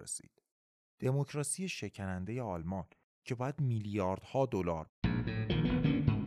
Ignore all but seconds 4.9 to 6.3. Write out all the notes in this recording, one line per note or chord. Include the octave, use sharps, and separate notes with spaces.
A#1 G#2
A2
A#1 D#3 F3
E1 E3 B3
D2 D3 A#3 C#4
G#2